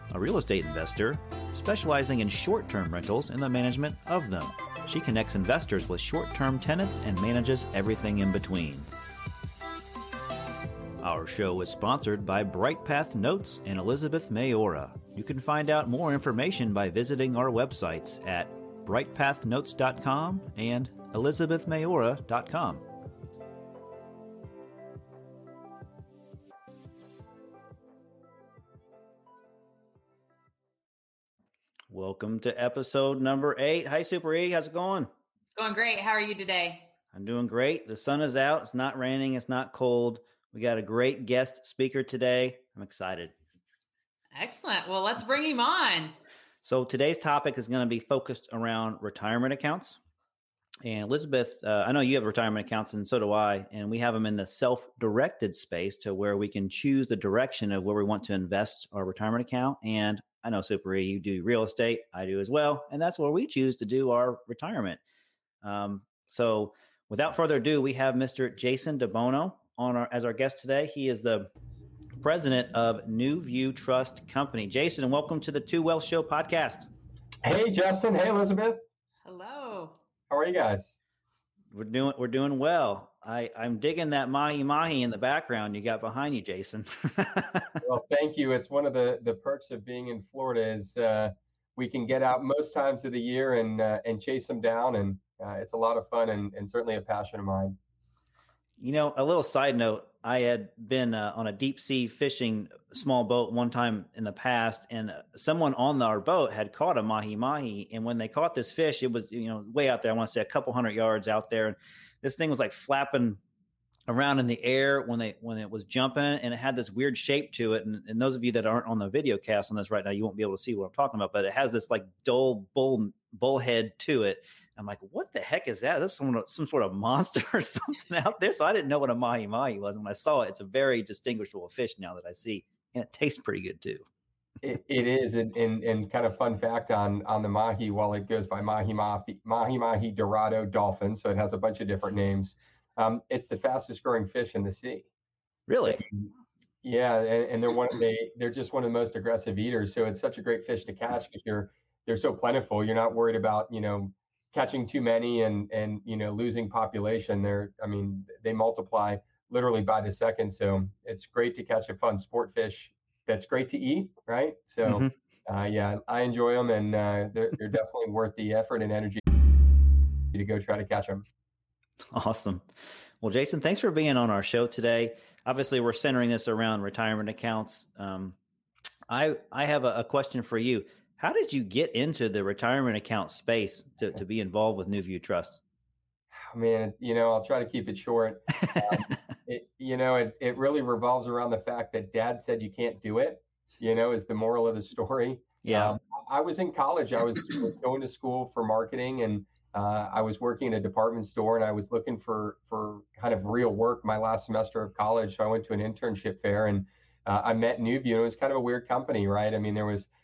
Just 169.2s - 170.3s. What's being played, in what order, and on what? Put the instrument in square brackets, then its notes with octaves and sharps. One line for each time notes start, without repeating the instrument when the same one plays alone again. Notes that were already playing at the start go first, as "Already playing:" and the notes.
[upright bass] C#2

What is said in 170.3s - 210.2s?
to go try to catch them. Awesome. Well, Jason, thanks for being on our show today. Obviously, we're centering this around retirement accounts. Um, I I have a, a, question for you. How did you get into the retirement account space to, to be involved with NuView Trust? Oh, man, you know, I'll try to keep it short. Um, it, you know, it, it really revolves around the fact that dad said you can't do it, you know, is the moral of the story. Yeah. Um, I was in college. I was, was going to school for marketing and uh, I was working in a department store and I was looking for for kind of real work my last semester of college. So I went to an internship fair and uh, I met NuView And it was kind of a weird company, right? I mean, there was